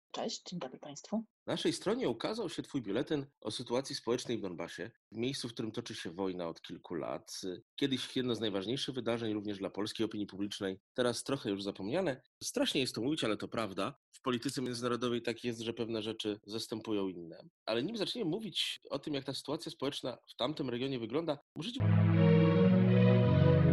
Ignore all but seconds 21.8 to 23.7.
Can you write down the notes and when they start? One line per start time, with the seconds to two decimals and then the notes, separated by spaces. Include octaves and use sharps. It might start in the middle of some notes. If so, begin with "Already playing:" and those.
Already playing: G#2 E3
22.09 A#4 C#5
22.47 A#2 F#3
22.84 B4 D#5
23.21 F#2 C#3 E3 B4 D#5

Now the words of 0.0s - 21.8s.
Cześć, dzień dobry Państwu. Na naszej stronie ukazał się Twój biuletyn o sytuacji społecznej w Donbasie, w miejscu, w którym toczy się wojna od kilku lat. Kiedyś jedno z najważniejszych wydarzeń również dla polskiej opinii publicznej, teraz trochę już zapomniane. Strasznie jest to mówić, ale to prawda. W polityce międzynarodowej tak jest, że pewne rzeczy zastępują inne. Ale nim zaczniemy mówić o tym, jak ta sytuacja społeczna w tamtym regionie wygląda, musicie